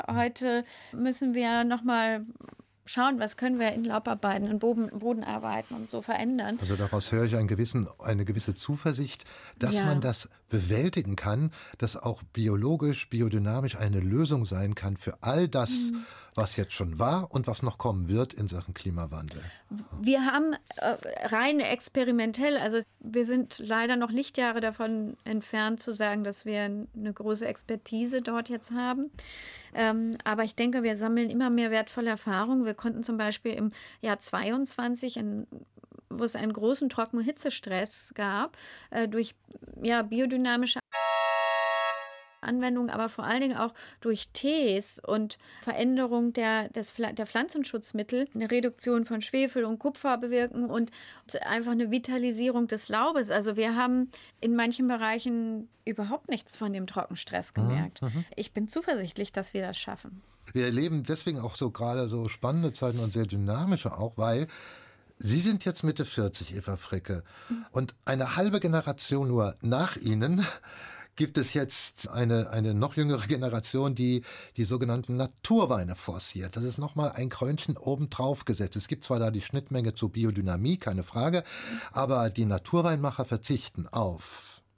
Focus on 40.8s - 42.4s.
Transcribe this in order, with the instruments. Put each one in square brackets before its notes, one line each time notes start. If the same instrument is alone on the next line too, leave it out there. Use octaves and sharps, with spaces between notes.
[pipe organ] C#5 E5 G#5 A#5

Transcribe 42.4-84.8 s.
Anwendungen, aber vor allen Dingen auch durch Tees und Veränderung der, des, der Pflanzenschutzmittel, eine Reduktion von Schwefel und Kupfer bewirken und einfach eine Vitalisierung des Laubes. Also wir haben in manchen Bereichen überhaupt nichts von dem Trockenstress mhm, gemerkt. Mhm. Ich bin zuversichtlich, dass wir das schaffen. Wir erleben deswegen auch so gerade so spannende Zeiten und sehr dynamische auch, weil Sie sind jetzt Mitte 40, Eva Fricke. Und eine halbe Generation nur nach Ihnen gibt es jetzt eine, eine noch jüngere Generation, die die sogenannten Naturweine forciert. Das ist nochmal ein Krönchen obendrauf gesetzt. Es gibt zwar da die Schnittmenge zur Biodynamie, keine Frage, aber die Naturweinmacher verzichten auf